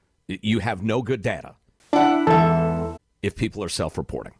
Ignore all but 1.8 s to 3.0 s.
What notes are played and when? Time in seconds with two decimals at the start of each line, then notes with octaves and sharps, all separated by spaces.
1.93 D4 E4 F#5
2.27 E2 G#2 E3 A4 E5